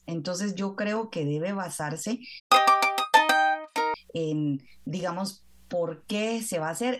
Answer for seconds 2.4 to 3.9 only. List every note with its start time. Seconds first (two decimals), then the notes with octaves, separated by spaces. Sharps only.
2.51 G4 C5 D#5 D#6
2.67 D6
2.82 D6
2.98 D#6
3.14 D#4 A#4 D#5 A5
3.29 G5
3.76 D#4 A#4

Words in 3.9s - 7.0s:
en, digamos, por qué se va a hacer.